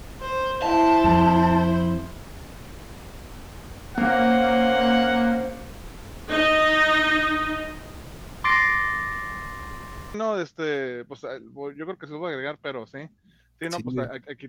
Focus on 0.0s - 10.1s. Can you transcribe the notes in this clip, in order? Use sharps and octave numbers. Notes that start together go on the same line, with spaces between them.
C5
E4 C5 A5
F2
A#3 C#4 C5 F#5
D#4 D#5
C6 D6 A6 A#6 C7 D7